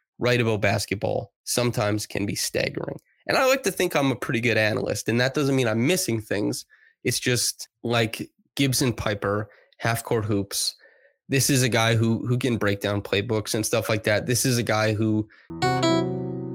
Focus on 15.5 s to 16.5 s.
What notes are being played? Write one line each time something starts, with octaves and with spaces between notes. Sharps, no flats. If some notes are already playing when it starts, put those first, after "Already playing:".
Already playing: E2
C3 F#4
E4
F#3